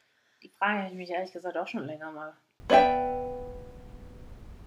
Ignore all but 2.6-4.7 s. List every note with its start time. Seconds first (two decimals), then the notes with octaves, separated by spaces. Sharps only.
2.70 B3 C#5 D5 E5 G5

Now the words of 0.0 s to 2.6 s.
Die Frage habe ich mich ehrlich gesagt auch schon länger mal